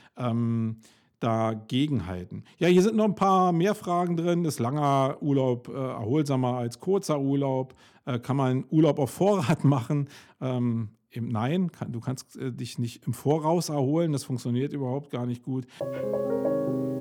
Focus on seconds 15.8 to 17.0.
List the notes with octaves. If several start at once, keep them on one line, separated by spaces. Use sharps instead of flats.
C3 C#5
C5
G#3
C#5
C4
A#4
D#3 C#5
C3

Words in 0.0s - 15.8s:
ähm, dagegen halten. Ja, hier sind noch ein paar mehr Fragen drin. Ist langer Urlaub äh, erholsamer als kurzer Urlaub? Äh, kann man Urlaub auf Vorrat machen? Ähm, Nein, du kannst äh, dich nicht im Voraus erholen. Das funktioniert überhaupt gar nicht gut.